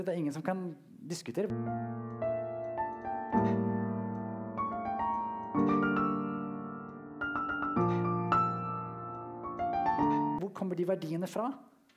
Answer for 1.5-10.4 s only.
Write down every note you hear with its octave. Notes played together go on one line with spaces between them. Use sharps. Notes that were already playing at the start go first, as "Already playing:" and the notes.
Already playing: A#2 A3
F5
E5
A5
G5
A2 G3 A#3 A5
C#6
F5
G5
A#5
D3 G3 A#3 C#6
D6
F6
E6
F6
E6
F6
E6
A#2 F3 A#3 D6
D6
E6
C#6
F5
G5
A5
D3 A3 A#5